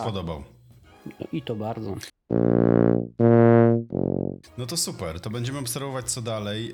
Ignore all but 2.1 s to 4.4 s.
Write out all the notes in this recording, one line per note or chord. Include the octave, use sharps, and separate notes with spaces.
A#1
A#2
F#1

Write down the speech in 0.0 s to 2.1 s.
spodobał. I to bardzo.